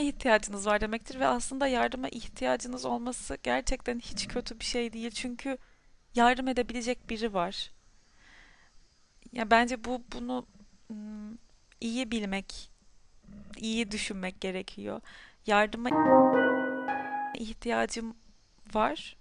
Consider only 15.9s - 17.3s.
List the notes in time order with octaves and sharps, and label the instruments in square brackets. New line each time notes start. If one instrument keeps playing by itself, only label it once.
[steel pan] D#4
C4
B4
G#5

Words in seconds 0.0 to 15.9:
ihtiyacınız var demektir ve aslında yardıma ihtiyacınız olması gerçekten hiç kötü bir şey değil. Çünkü yardım edebilecek biri var. Ya bence bu bunu iyi bilmek, iyi düşünmek gerekiyor. Yardıma